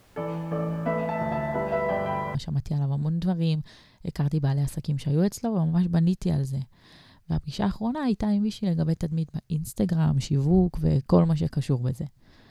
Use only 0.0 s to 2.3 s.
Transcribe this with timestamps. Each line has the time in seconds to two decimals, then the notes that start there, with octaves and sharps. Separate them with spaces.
0.16 E3 A4 D5
0.51 A1 A4 D5
0.85 A3 B4 E5
1.09 E5 A5
1.21 D2
1.32 E5 A5
1.54 G3 B4 E5
1.72 B4 E5
1.89 G1 D5 G5
2.06 G5 B5